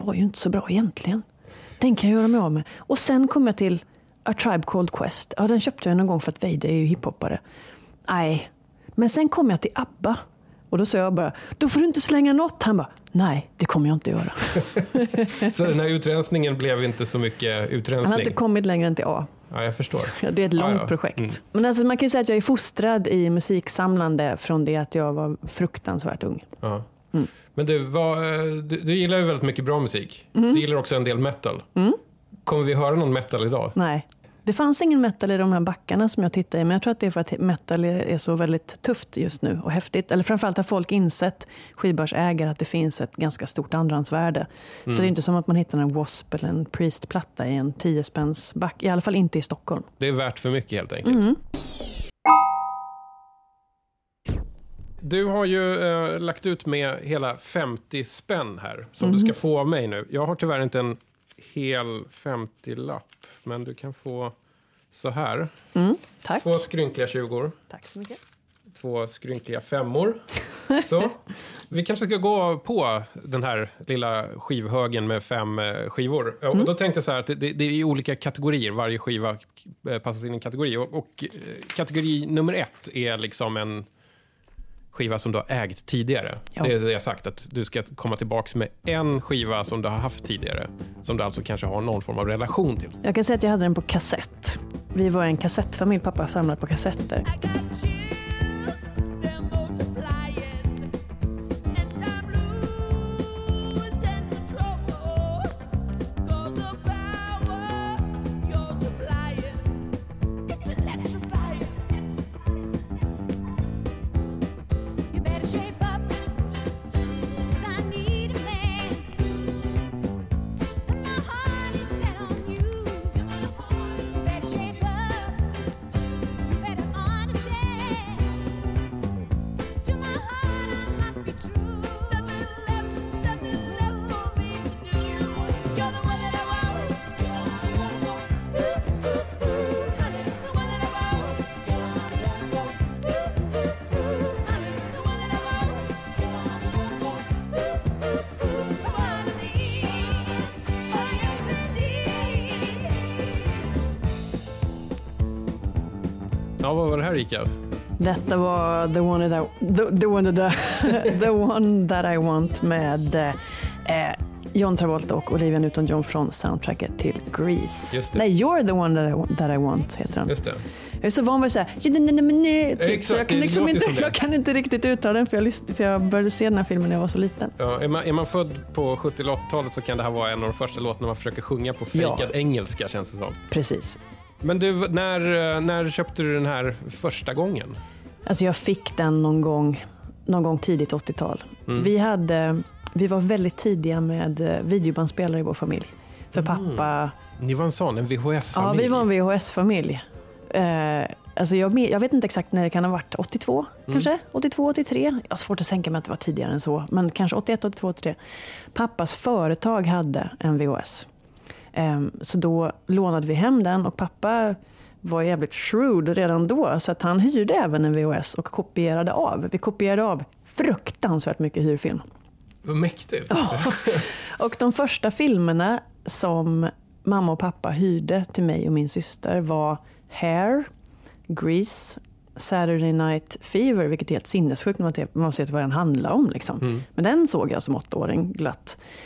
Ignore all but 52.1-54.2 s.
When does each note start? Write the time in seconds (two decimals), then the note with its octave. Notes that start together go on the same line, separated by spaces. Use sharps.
52.26 G5 A#5 B5 D#6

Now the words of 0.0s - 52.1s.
var ju inte så bra egentligen. Den kan jag göra mig av med. Och sen kom jag till A Tribe Called Quest. Ja, den köpte jag någon gång för att Veide är ju hiphoppare. Nej. Men sen kom jag till ABBA. Och då sa jag bara, då får du inte slänga något. Han bara, nej, det kommer jag inte göra. Så den här utrensningen blev inte så mycket Han har utrensning? inte kommit längre än till A. Ja, jag förstår. Ja, det är ett långt ja. projekt. Mm. Men alltså, man kan ju säga att jag är fostrad i musiksamlande från det att jag var fruktansvärt ung. Ja. Mm. Men du, vad, eh, du, du gillar ju väldigt mycket bra musik. Mm. Du gillar också en del metal. Kommer vi höra någon metal idag? Nej. Det fanns ingen metal i de här backarna som jag tittade i, men jag tror att det är för att metal är så väldigt tufft just nu och häftigt. Eller framförallt har folk insett, skivbörsägare, att det finns ett ganska stort andrahandsvärde. Så det är inte som att man hittar en W.A.S.P. eller en Priest-platta i en 10 spänns back. I alla fall inte i Stockholm. Det är värt för mycket helt enkelt. Mm.